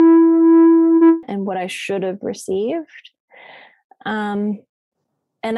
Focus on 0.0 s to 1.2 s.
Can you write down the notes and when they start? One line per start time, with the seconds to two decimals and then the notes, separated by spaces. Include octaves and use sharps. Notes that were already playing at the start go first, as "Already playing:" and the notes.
Already playing: E4
1.01 E4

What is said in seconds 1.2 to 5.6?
and what i should have received. Um, and